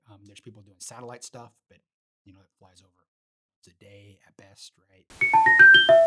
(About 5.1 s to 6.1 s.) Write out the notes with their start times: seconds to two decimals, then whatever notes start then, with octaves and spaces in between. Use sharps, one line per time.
5.21 C#7
5.34 A5
5.46 A#6
5.59 G6
5.74 G7
5.89 E5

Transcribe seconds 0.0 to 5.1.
Um, there's people doing satellite stuff, but you know, it flies over once a day at best, right?